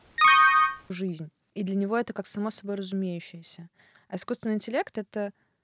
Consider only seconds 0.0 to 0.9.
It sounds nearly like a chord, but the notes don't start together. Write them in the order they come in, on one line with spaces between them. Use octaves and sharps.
A#6 D#6 C#6 G6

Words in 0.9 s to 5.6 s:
жизнь. И для него это как само собой разумеющееся. А искусственный интеллект— это,